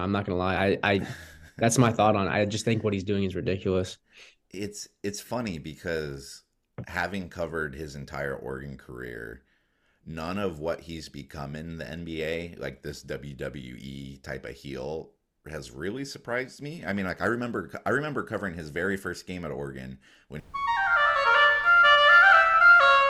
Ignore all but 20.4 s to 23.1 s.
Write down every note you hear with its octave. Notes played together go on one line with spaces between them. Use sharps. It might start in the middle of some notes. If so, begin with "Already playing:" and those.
C#6
A#5
G5
F5
D5
E5
C#5
A#4
D5
F5
D5
D5
F5
G5
E5
F5
C#5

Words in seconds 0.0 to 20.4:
I'm not gonna lie. I, I that's my thought on. It. I just think what he's doing is ridiculous. It's it's funny because having covered his entire Oregon career, none of what he's become in the NBA, like this WWE type of heel, has really surprised me. I mean, like I remember I remember covering his very first game at Oregon when